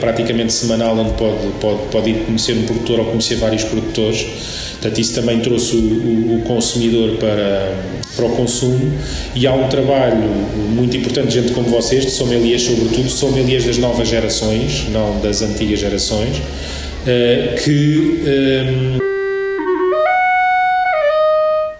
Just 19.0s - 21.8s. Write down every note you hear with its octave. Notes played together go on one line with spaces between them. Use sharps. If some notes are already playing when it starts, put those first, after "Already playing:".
Already playing: G4
D#4
F#4
D#4
F#4
D#5
F#5
F#5
D#5
D5
D#5